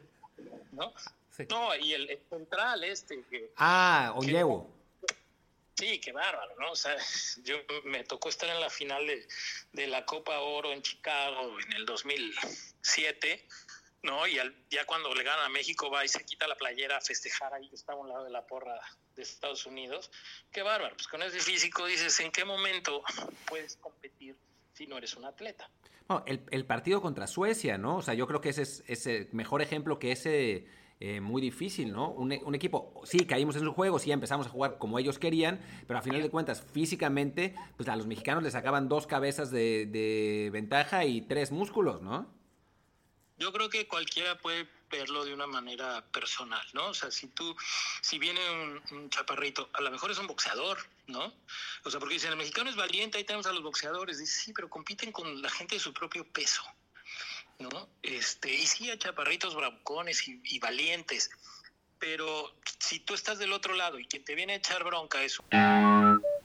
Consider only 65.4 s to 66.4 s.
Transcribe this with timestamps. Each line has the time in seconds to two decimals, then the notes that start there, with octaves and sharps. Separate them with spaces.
65.53 G#2 G5
65.83 C#6
66.02 E6
66.23 D5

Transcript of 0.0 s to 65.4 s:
¿no? No, y el, central este. Que, ah. Sí, qué bárbaro, ¿no? O sea, yo me tocó estar en la final de, de la Copa Oro en Chicago en el 2007, ¿no? Y ya cuando le gana a México va y se quita la playera a festejar ahí que está a un lado de la porra de Estados Unidos. Qué bárbaro, pues con ese físico dices, ¿en qué momento puedes competir si no eres un atleta? Bueno, el, el partido contra Suecia, ¿no? O sea, yo creo que ese es, es el mejor ejemplo que ese eh, muy difícil, ¿no? Un, equipo, sí, caímos en su juego, sí, empezamos a jugar como ellos querían, pero a final de cuentas, físicamente, pues a los mexicanos les sacaban dos cabezas de, ventaja y tres músculos, ¿no? Yo creo que cualquiera puede verlo de una manera personal, ¿no? O sea, si tú, si viene un, chaparrito, a lo mejor es un boxeador, ¿no? O sea, porque dicen, el mexicano es valiente, ahí tenemos a los boxeadores, dice, sí, pero compiten con la gente de su propio peso. ¿no? Este, y sí, a chaparritos bravucones y, valientes, pero si tú estás del otro lado y quien te viene a echar bronca es